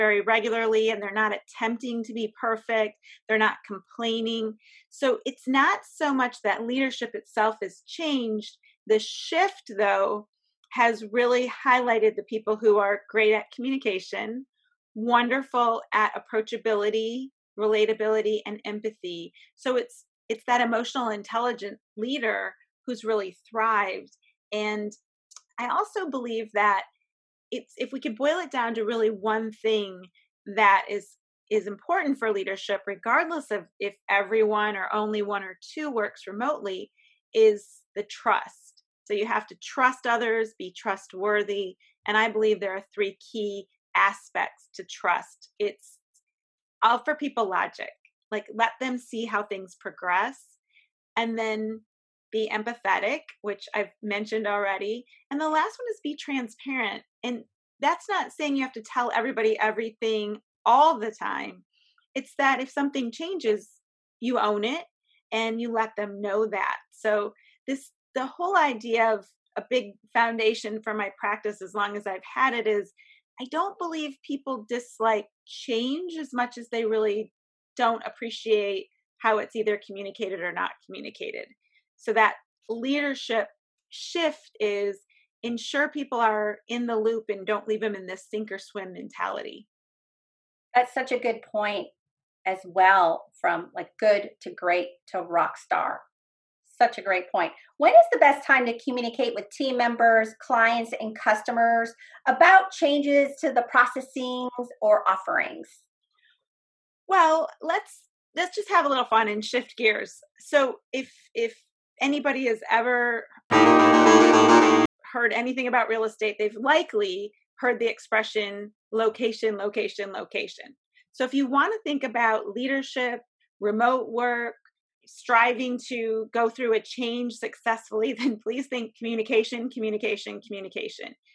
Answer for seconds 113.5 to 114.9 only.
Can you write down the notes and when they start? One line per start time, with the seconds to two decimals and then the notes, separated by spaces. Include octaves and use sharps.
113.51 A2 A#3 D#4 G4
113.64 A#2
113.78 A2
113.92 A#2
114.05 A2
114.20 A#2
114.32 A2
114.47 A#2
114.60 A2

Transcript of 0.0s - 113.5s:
very regularly and they're not attempting to be perfect. They're not complaining. So it's not so much that leadership itself has changed. The shift, though, has really highlighted the people who are great at communication, wonderful at approachability, relatability, and empathy. So it's it's that emotional intelligent leader who's really thrived. And I also believe that it's if we could boil it down to really one thing that is is important for leadership regardless of if everyone or only one or two works remotely is the trust so you have to trust others be trustworthy and i believe there are three key aspects to trust it's offer people logic like let them see how things progress and then be empathetic, which I've mentioned already. And the last one is be transparent. And that's not saying you have to tell everybody everything all the time. It's that if something changes, you own it and you let them know that. So, this the whole idea of a big foundation for my practice as long as I've had it is I don't believe people dislike change as much as they really don't appreciate how it's either communicated or not communicated. So that leadership shift is ensure people are in the loop and don't leave them in this sink or swim mentality. That's such a good point as well from like good to great to rock star. Such a great point. When is the best time to communicate with team members, clients, and customers about changes to the processings or offerings? Well, let's let's just have a little fun and shift gears. So if if anybody has ever